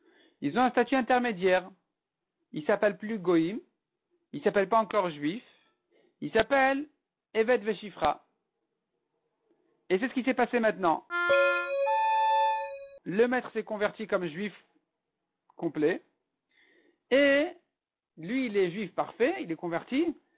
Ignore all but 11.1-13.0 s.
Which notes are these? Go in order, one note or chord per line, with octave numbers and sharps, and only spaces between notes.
F4
C#5 D#7
A5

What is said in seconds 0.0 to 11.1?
ils ont un statut intermédiaire. Il s'appelle plus goïm, il s'appelle pas encore juif, il s'appelle Evet Veshifra. Et c'est ce qui s'est passé maintenant.